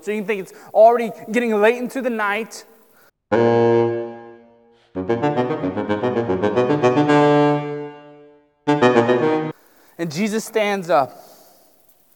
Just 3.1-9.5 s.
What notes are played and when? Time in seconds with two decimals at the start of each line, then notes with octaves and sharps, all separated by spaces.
3.32 G#2
3.36 A#2
4.96 F#2
5.08 A#2
5.22 D3
5.36 B2
5.49 D#3
5.63 F#2
5.76 G#2
5.89 G#2
6.02 B2
6.15 A#2
6.28 F#2
6.42 G#2
6.56 B2
6.68 D3
6.82 B2
6.96 D3
7.08 D3
8.68 D3
8.82 B2
8.95 A#2
9.08 B2
9.21 D#3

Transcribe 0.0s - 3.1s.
So you can think it's already getting late into the night.